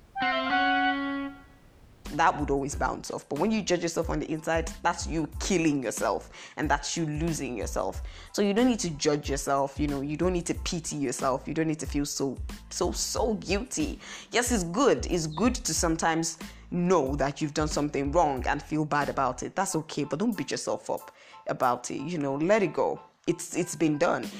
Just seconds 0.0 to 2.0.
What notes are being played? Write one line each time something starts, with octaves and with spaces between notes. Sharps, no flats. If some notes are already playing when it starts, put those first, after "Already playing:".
G5
C4 F#5
E5
F5
C#4 F#5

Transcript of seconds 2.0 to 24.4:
That would always bounce off. But when you judge yourself on the inside, that's you killing yourself and that's you losing yourself. So you don't need to judge yourself, you know, you don't need to pity yourself. You don't need to feel so so so guilty. Yes, it's good. It's good to sometimes know that you've done something wrong and feel bad about it. That's okay, but don't beat yourself up about it. You know, let it go. It's it's been done.